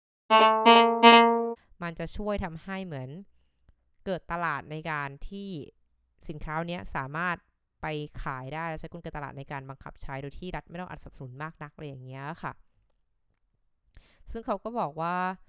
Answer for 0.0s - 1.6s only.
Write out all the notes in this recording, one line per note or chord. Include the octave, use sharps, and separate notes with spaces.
A3
A#3
A#3